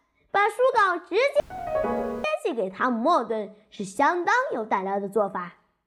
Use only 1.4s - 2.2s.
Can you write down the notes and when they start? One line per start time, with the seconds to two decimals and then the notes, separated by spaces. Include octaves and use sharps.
1.50 F#5
1.58 F5
1.67 D#5
1.75 C#5
1.83 A#3 G#4 B4